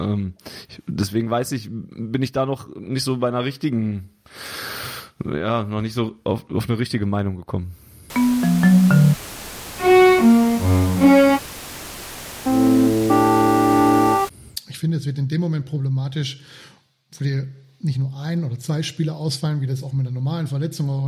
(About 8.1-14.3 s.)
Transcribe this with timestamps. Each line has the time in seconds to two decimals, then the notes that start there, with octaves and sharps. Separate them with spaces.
8.16 B3
8.43 F3
8.63 F#3
8.91 D3
9.86 F#4
10.24 A#3
10.62 F#2
10.99 C#4
12.46 A2 C4
13.09 D4 G4